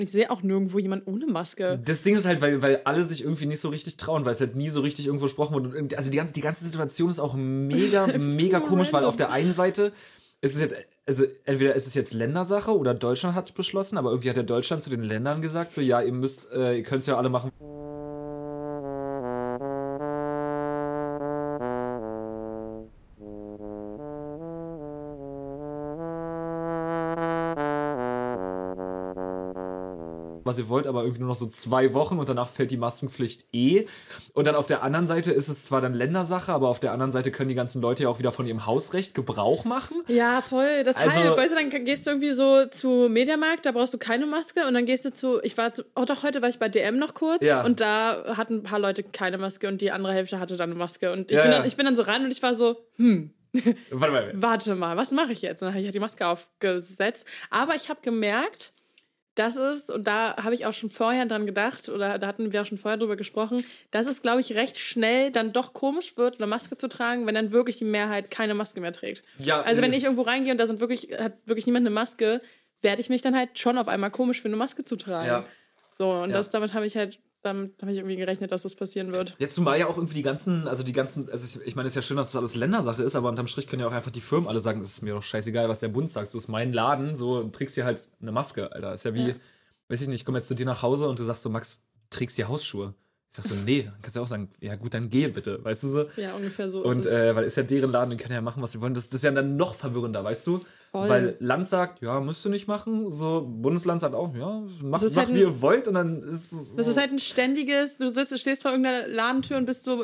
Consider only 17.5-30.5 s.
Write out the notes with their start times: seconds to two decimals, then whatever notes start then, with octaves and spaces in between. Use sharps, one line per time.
17.61 D3
18.81 C#3
19.20 B2
19.60 C#3
19.99 D3
21.19 D3
21.59 B2
21.99 A2
23.19 G#2
23.58 G#2
23.97 D3
24.38 E3
24.77 D3
25.17 C#3
25.58 D3
25.97 E3
27.16 E3
27.56 D3
27.95 B2
28.36 F#2
28.75 F#2
29.15 F#2
29.55 F#2
29.95 E2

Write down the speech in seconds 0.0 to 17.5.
Ich sehe auch nirgendwo jemand ohne Maske. Das Ding ist halt, weil, weil alle sich irgendwie nicht so richtig trauen, weil es halt nie so richtig irgendwo gesprochen wurde. Und Also die ganze, die ganze Situation ist auch mega, mega komisch, weil auf der einen Seite ist es jetzt, also entweder ist es jetzt Ländersache oder Deutschland hat es beschlossen, aber irgendwie hat ja Deutschland zu den Ländern gesagt, so ja, ihr müsst, äh, ihr könnt ja alle machen,